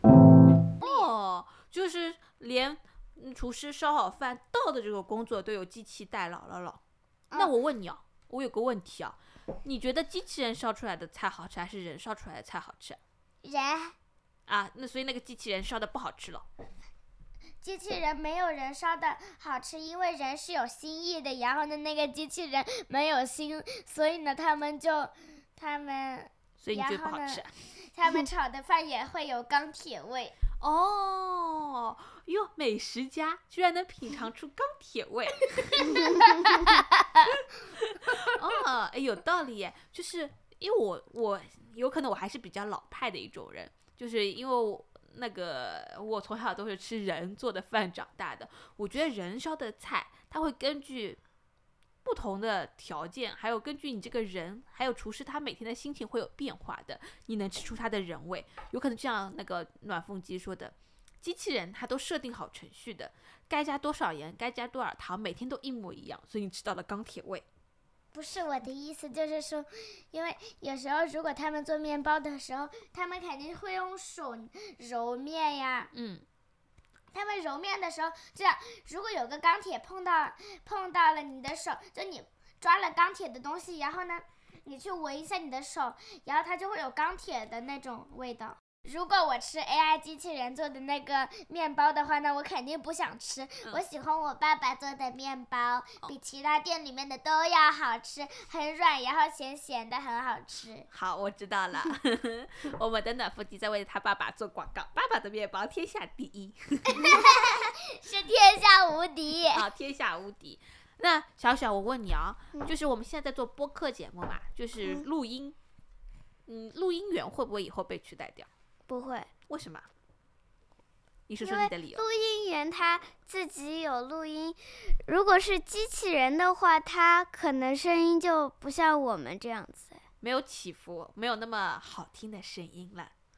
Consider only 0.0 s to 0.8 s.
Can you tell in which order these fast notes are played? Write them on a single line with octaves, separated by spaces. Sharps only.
A2 C3 E3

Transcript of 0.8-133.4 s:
哦，就是连厨师烧好饭倒的这个工作都有机器代劳了了。那我问你哦，我有个问题啊，你觉得机器人烧出来的菜好吃，还是人烧出来的菜好吃？人。啊，那所以那个机器人烧的不好吃了。机器人没有人烧的好吃，因为人是有心意的。然后呢，那个机器人没有心，所以呢，他们就，他们，所以就不好吃。他们炒的饭也会有钢铁味。哦，哟，美食家居然能品尝出钢铁味。哦，哎，有道理耶。就是因为我，我有可能我还是比较老派的一种人，就是因为我。那个，我从小都是吃人做的饭长大的。我觉得人烧的菜，它会根据不同的条件，还有根据你这个人，还有厨师他每天的心情会有变化的。你能吃出它的人味，有可能就像那个暖风机说的，机器人它都设定好程序的，该加多少盐，该加多少糖，每天都一模一样，所以你吃到了钢铁味。不是我的意思，就是说，因为有时候如果他们做面包的时候，他们肯定会用手揉面呀。嗯。他们揉面的时候，这样如果有个钢铁碰到碰到了你的手，就你抓了钢铁的东西，然后呢，你去闻一下你的手，然后它就会有钢铁的那种味道。如果我吃 AI 机器人做的那个面包的话，那我肯定不想吃。我喜欢我爸爸做的面包，比其他店里面的都要好吃，很软，然后咸咸的，很好吃。好，我知道了。我们的暖腹鸡在为他爸爸做广告，爸爸的面包天下第一，是天下无敌。啊，天下无敌。那小小，我问你啊，就是我们现在在做播客节目嘛，就是录音，嗯，录音员会不会以后被取代掉？不会，为什么？你说说你的理由。录音员他自己有录音，如果是机器人的话，他可能声音就不像我们这样子，没有起伏，没有那么好听的声音了，